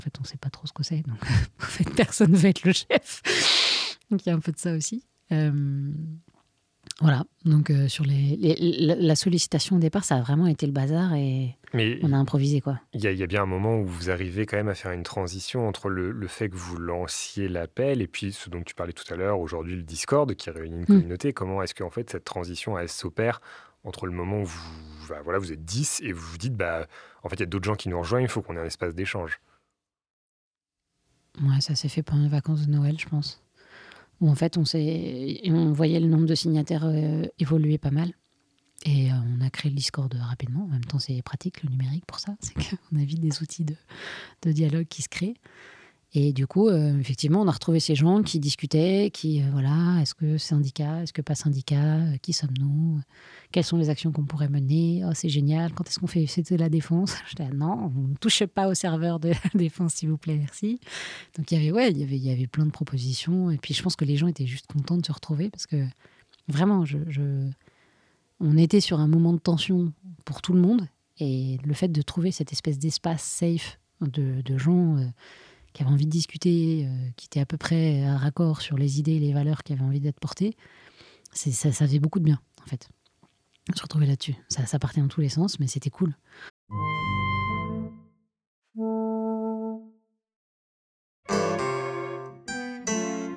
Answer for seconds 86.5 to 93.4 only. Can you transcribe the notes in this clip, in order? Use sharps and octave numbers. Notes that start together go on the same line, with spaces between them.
G#2 D#3 C6
G1 B2
E3 A3
A3
G2 E3 F4 A4 C#5
C3
B3 G5
F#3 A3 C#4 F4 E5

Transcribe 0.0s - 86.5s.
fait, on ne sait pas trop ce que c'est. Donc, en fait, personne ne veut être le chef. Donc, il y a un peu de ça aussi. Euh, voilà, donc euh, sur les, la sollicitation au départ, ça a vraiment été le bazar et on a improvisé quoi. Il y, a bien un moment où vous arrivez quand même à faire une transition entre le, fait que vous lanciez l'appel et puis ce dont tu parlais tout à l'heure, aujourd'hui le Discord qui réunit une hmm. communauté. Comment est-ce qu'en fait cette transition elle s'opère entre le moment où vous, bah, voilà, vous êtes 10 et vous vous dites, bah, en fait il y a d'autres gens qui nous rejoignent, il faut qu'on ait un espace d'échange Ouais, ça s'est fait pendant les vacances de Noël, je pense où en fait on, voyait le nombre de signataires euh, évoluer pas mal. Et euh, on a créé le Discord rapidement. En même temps, c'est pratique le numérique pour ça. C'est qu'on a vite des outils de, dialogue qui se créent. Et du coup, euh, effectivement, on a retrouvé ces gens qui discutaient, qui, euh, voilà, est-ce que syndicat, est-ce que pas syndicat, euh, qui sommes-nous, quelles sont les actions qu'on pourrait mener, oh, c'est génial, quand est-ce qu'on fait c'était la défense? Je dis, non, on ne touche pas au serveur de la défense, s'il vous plaît, merci. Donc il y avait, ouais, y avait, y avait plein de propositions. Et puis je pense que les gens étaient juste contents de se retrouver parce que vraiment, on était sur un moment de tension pour tout le monde. Et le fait de trouver cette espèce d'espace safe de, de gens qui avaient envie de discuter, euh, qui étaient à peu près à raccord sur les idées et les valeurs qui avaient envie d'être portées, ça, ça faisait beaucoup de bien, en fait. Se retrouver là-dessus. Ça, ça partait dans tous les sens, mais c'était cool.